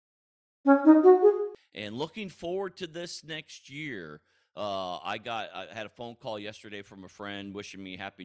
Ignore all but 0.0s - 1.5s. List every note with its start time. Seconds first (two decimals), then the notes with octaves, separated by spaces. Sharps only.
0.65 C#4
0.85 D#4
1.03 F#4
1.22 G#4